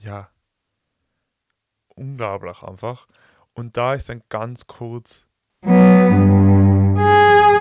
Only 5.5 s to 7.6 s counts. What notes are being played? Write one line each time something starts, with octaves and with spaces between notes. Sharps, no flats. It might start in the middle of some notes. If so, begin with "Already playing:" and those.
F#3 B3
G2
G#4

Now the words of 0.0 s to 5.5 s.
ja, unglaublich einfach. Und da ist dann ganz kurz